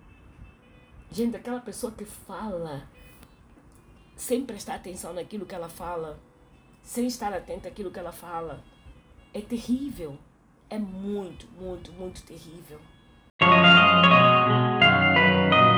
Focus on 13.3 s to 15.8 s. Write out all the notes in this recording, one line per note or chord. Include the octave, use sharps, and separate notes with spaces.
F#2 F3 G#3 C#5
D#5
F5
F#2 F3 G#3 D#5
C#5
B2 G#3 D#5
B2 G#3
F#2 D#3 F#3 F5
F#2 D#3 F#3 B4
A#2 F#3 D#5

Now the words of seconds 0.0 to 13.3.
Gente, aquela pessoa que fala sem prestar atenção naquilo que ela fala, sem estar atenta àquilo que ela fala, é terrível. É muito, muito, muito terrível.